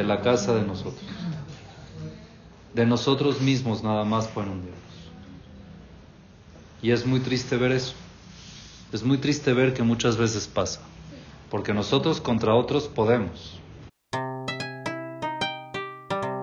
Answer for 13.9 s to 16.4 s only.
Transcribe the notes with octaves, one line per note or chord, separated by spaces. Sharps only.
C3
E5
G#5
E4
D#4
G5
G4
G3
C3